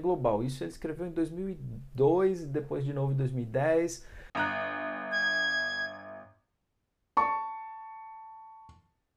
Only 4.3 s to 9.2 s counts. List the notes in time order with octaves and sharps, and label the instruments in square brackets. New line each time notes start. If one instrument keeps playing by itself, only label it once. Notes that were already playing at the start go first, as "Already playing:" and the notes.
[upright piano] G1 A#5 F#6
[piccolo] G#6
[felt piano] A5 C#6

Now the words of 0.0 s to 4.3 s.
global. Isso ele escreveu em 2002 e depois de novo em 2010.